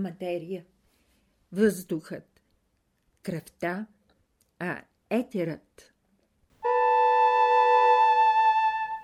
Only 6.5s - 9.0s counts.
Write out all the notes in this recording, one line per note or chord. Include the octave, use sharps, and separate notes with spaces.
B4 A5